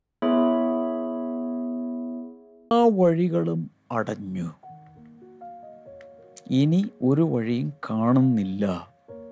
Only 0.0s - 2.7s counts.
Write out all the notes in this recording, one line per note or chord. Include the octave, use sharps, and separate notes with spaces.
B3 E4 G#4 C#5 E5 B5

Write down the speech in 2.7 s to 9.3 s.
വഴികളും അടഞ്ഞു. ഇനി ഒരു വഴിയും കാണുന്നില്ല